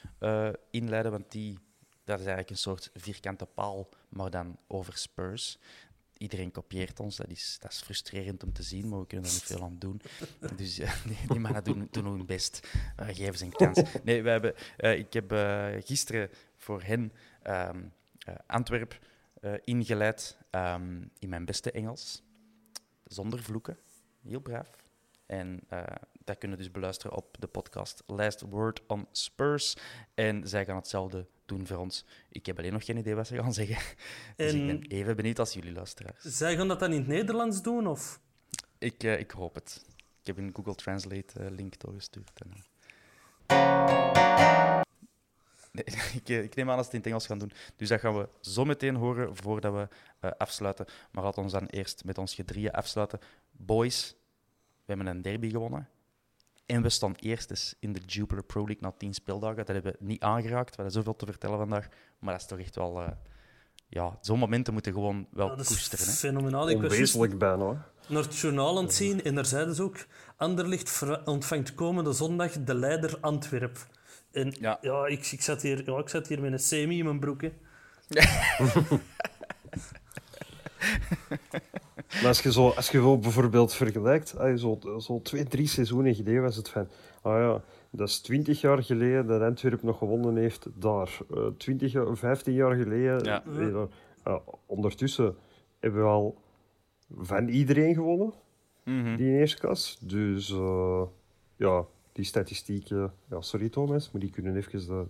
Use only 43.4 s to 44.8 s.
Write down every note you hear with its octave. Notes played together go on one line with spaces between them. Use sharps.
C#3 F3 A#3 F#4 B4
C3 C#5
F#3 A#3 D4 F#4
E3 F#3 D4 D#4 F#4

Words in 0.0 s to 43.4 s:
eh, inleiden. Want die, dat is eigenlijk een soort vierkante paal, maar dan over Spurs. Iedereen kopieert ons, dat is, dat is frustrerend om te zien, maar we kunnen er niet veel aan doen. Dus eh, die, mannen doen, doen hun best. Geven ze een kans. Nee, we hebben, ik heb gisteren voor hen eh, Antwerp ingeleid ehm, in mijn beste Engels, zonder vloeken. Heel braaf. En eh, dat kunnen we dus beluisteren op de podcast Last Word on Spurs. En zij gaan hetzelfde doen voor ons. Ik heb alleen nog geen idee wat ze gaan zeggen. Dus ik En- ben even benieuwd als jullie luisteraars. Zij gaan dat dan in het Nederlands doen? Of? Ik, eh, ik hoop het. Ik heb een Google Translate eh, link doorgestuurd. En,